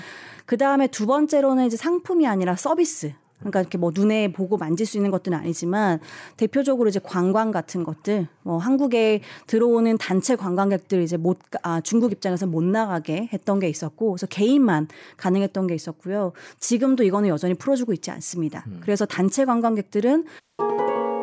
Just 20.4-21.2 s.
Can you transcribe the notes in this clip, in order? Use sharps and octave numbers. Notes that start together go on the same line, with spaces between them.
A#3 G#4
A#4
C#4 B4
C#5
A#3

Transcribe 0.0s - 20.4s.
그 다음에 두 번째로는 이제 상품이 아니라 서비스. 그러니까 이렇게 뭐 눈에 보고 만질 수 있는 것들은 아니지만 대표적으로 이제 관광 같은 것들 뭐 한국에 들어오는 단체 관광객들 이제 못 아, 중국 입장에서 못 나가게 했던 게 있었고 그래서 개인만 가능했던 게 있었고요. 지금도 이거는 여전히 풀어주고 있지 않습니다. 음. 그래서 단체 관광객들은